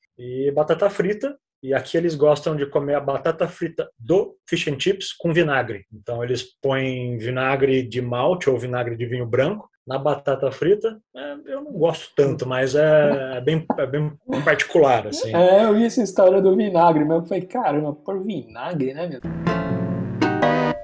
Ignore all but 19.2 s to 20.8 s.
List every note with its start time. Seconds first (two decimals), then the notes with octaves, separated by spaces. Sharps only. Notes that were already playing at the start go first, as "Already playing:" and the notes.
19.24 D1 E3
19.47 F3 A3 C#4
19.69 A2 C3 F#3
20.22 D#4 F#4 G4
20.42 D#3 B3 D5 F5